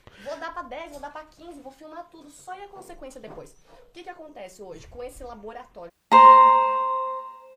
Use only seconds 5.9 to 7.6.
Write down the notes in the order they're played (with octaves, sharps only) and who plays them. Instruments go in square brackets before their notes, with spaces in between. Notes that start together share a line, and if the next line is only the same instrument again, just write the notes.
[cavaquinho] C5 A#5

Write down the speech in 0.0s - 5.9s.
Vou dar pra 10, vou dar pra 15, vou filmar tudo, só e a consequência depois. O que que acontece hoje com esse laboratório?